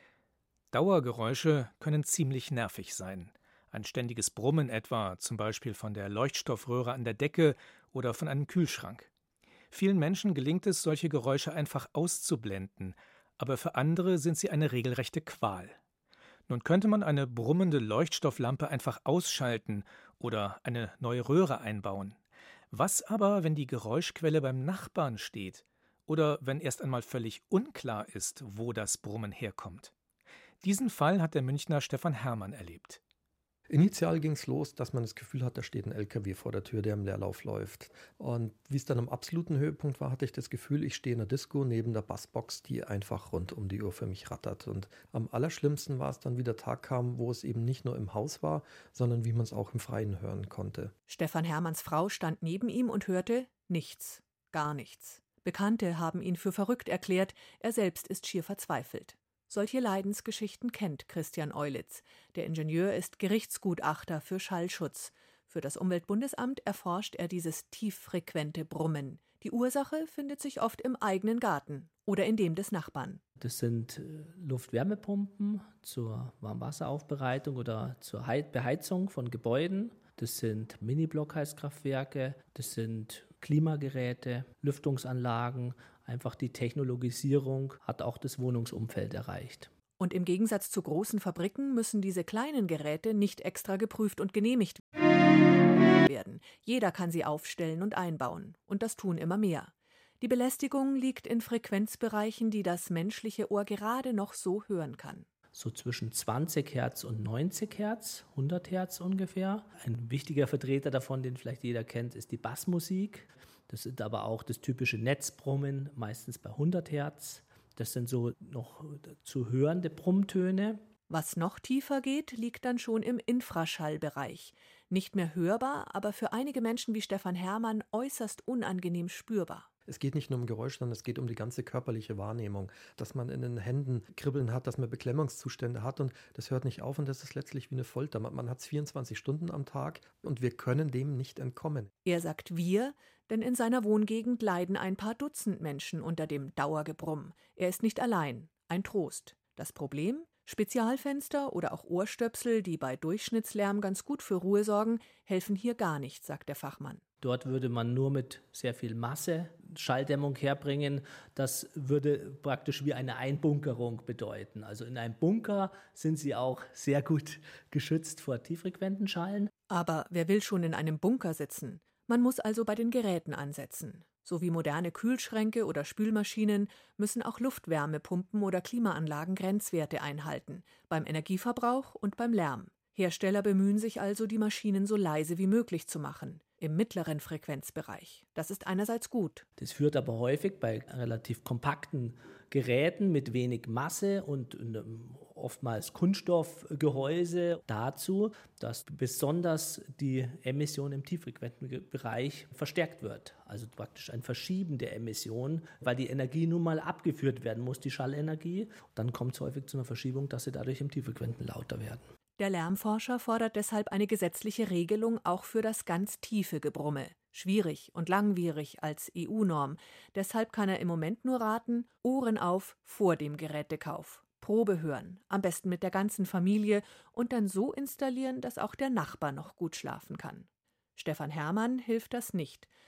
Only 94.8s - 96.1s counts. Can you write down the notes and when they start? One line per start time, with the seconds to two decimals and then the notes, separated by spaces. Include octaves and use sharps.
94.97 D3 F#3 A#3 C#4 D#4 F4
95.77 E4 F#4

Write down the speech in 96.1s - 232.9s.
werden. Jeder kann sie aufstellen und einbauen. Und das tun immer mehr. Die Belästigung liegt in Frequenzbereichen, die das menschliche Ohr gerade noch so hören kann. So zwischen 20 Hertz und 90 Hertz, 100 Hertz ungefähr. Ein wichtiger Vertreter davon, den vielleicht jeder kennt, ist die Bassmusik. Das sind aber auch das typische Netzbrummen, meistens bei 100 Hertz. Das sind so noch zu hörende Brummtöne. Was noch tiefer geht, liegt dann schon im Infraschallbereich. Nicht mehr hörbar, aber für einige Menschen wie Stefan Hermann äußerst unangenehm spürbar. Es geht nicht nur um Geräusch, sondern es geht um die ganze körperliche Wahrnehmung, dass man in den Händen Kribbeln hat, dass man Beklemmungszustände hat und das hört nicht auf und das ist letztlich wie eine Folter. Man, man hat es 24 Stunden am Tag und wir können dem nicht entkommen. Er sagt wir, denn in seiner Wohngegend leiden ein paar Dutzend Menschen unter dem Dauergebrumm. Er ist nicht allein. Ein Trost. Das Problem? Spezialfenster oder auch Ohrstöpsel, die bei Durchschnittslärm ganz gut für Ruhe sorgen, helfen hier gar nicht, sagt der Fachmann. Dort würde man nur mit sehr viel Masse Schalldämmung herbringen. Das würde praktisch wie eine Einbunkerung bedeuten. Also in einem Bunker sind sie auch sehr gut geschützt vor tieffrequenten Schallen. Aber wer will schon in einem Bunker sitzen? Man muss also bei den Geräten ansetzen. So wie moderne Kühlschränke oder Spülmaschinen müssen auch Luftwärmepumpen oder Klimaanlagen Grenzwerte einhalten, beim Energieverbrauch und beim Lärm. Hersteller bemühen sich also, die Maschinen so leise wie möglich zu machen im mittleren Frequenzbereich. Das ist einerseits gut. Das führt aber häufig bei relativ kompakten Geräten mit wenig Masse und oftmals Kunststoffgehäuse dazu, dass besonders die Emission im tieffrequenten Bereich verstärkt wird. Also praktisch ein Verschieben der Emission, weil die Energie nun mal abgeführt werden muss, die Schallenergie. Dann kommt es häufig zu einer Verschiebung, dass sie dadurch im tieffrequenten lauter werden. Der Lärmforscher fordert deshalb eine gesetzliche Regelung auch für das ganz tiefe Gebrumme. Schwierig und langwierig als EU-Norm. Deshalb kann er im Moment nur raten, Ohren auf vor dem Gerätekauf. Probe hören, am besten mit der ganzen Familie und dann so installieren, dass auch der Nachbar noch gut schlafen kann. Stefan Hermann hilft das nicht.